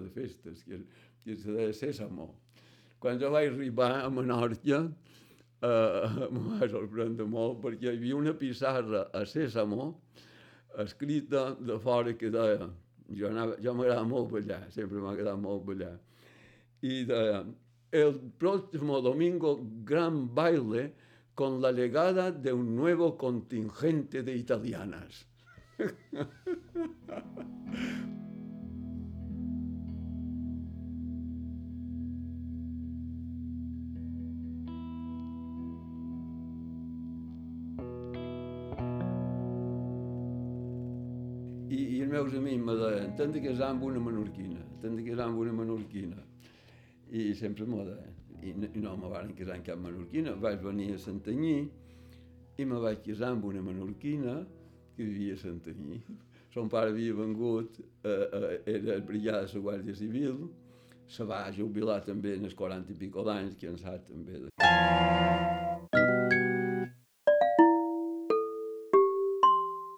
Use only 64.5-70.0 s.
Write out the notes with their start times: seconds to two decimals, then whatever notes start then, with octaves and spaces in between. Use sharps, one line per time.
64.60 E2 F3 F5 G#5 A5
65.93 B2 G3 D#4 D#5 F6 B6
66.08 G3 F#4
66.31 G#6 C#7
67.27 D5
67.41 F5
67.59 E4
68.30 A4
68.93 G4
69.43 C6